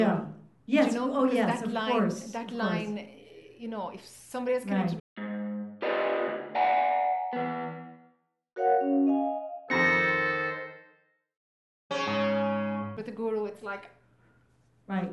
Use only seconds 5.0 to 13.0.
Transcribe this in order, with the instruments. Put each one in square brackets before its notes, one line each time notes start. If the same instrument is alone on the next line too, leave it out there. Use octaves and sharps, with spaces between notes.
[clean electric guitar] G#2
F4 G4 B4 D5 D#5
D2
D5 F#5 G#5 A#5
E3 B3
[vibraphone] F#4 A#4 C#5 F5 F#5
C#4
D#5 F5 G#5
[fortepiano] F2 C4 [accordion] D#3 C5 [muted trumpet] A4 [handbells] A#6 C#7
[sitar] C#3 C#4
[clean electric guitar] G#2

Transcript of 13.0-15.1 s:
with a guru, it's like Right.